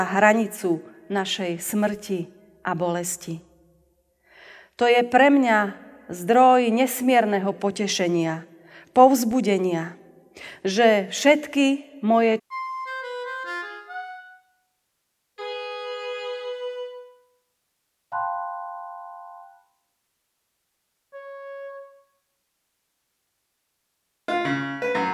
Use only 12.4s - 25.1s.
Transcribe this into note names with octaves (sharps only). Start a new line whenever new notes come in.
C6
C5
B4
C5
F4
G#4
F#5
G#4 B4
F5 G5 A5 B5 C6 F#6
C#5
F4
C#3
B4
F#2